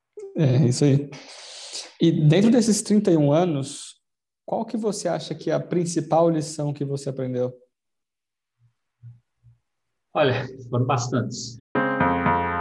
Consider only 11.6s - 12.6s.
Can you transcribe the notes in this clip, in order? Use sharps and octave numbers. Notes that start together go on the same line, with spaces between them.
C#3 G#3 C4
F2
F2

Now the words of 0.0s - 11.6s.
É, isso aí. E dentro desses 31 anos, qual que você acha que é a principal lição que você aprendeu? Olha, foram bastantes.